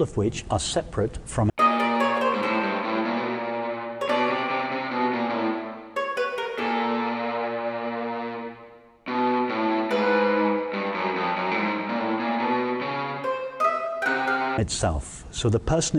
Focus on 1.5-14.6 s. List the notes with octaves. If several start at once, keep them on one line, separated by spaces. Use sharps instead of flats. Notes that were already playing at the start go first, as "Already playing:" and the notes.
A#2 D#5
D5
C#5
C#5
C5
G#2
A2 C5
G2
A2
A#2
B2
A#2
C#5
B2 D5
C3
C3
C3
B2
A#2
A#2
A2
C#5
B4
A#4
A#2 A4
B2
A2
G#2 B4
G2
F#2
F2
F#2
A2
G#2
A#2
A2
A#2
B2
C#3
C5
D#5
E5
G5
C3 F#5
F5